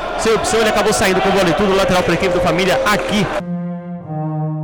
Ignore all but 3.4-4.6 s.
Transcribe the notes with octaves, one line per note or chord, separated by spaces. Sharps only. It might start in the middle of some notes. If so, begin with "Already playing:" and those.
Already playing: F3
D#3